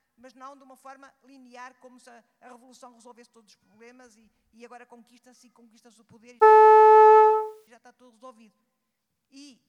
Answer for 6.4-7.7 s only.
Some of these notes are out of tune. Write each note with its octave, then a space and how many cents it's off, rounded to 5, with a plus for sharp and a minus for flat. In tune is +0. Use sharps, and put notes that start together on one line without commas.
A4 -25